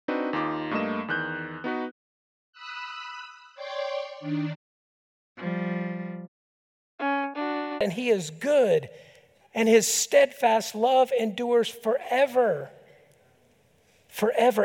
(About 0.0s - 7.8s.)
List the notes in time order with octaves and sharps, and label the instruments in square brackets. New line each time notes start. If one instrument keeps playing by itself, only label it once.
[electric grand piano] C4 D4 D#4 F#4 B4
D#2 D#4 F4 D6
G2 A3 A#3 D#5 E7
E2 D#3 F#6 G6
B3 D#4 F#4 B4
[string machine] B5 D#6 E6 F#6
C#5 D5 G5 C6 D6
D#3 D4
[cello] F3 G3
[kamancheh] C#4
D4 F#4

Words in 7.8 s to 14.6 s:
and He is good, and His steadfast love endures forever. Forever,